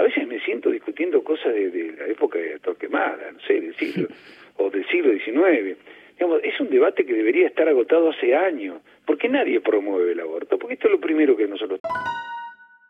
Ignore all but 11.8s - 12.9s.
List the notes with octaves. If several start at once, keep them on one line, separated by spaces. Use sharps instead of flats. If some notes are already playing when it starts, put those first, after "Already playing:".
E5
B5
F#6
B5
A#5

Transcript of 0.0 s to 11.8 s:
veces me siento discutiendo cosas de, de la época de Torquemada, no sé, del siglo, o del siglo XIX. Digamos, es un debate que debería estar agotado hace años. Porque nadie promueve el aborto? Porque esto es lo primero que nosotros